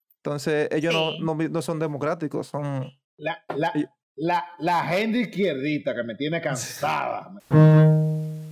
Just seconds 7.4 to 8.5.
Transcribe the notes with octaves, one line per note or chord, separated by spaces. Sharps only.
D#3